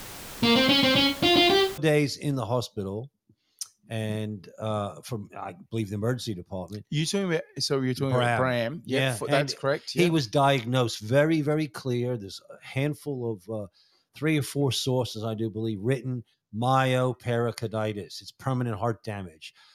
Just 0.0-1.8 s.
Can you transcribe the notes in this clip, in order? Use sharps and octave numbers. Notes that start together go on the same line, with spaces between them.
A#3
C4
C#4
C4
C#4
F4
F4
G4